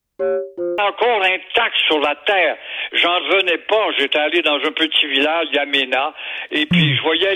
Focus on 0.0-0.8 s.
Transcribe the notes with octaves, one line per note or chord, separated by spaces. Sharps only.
G4 C#5
F4 C5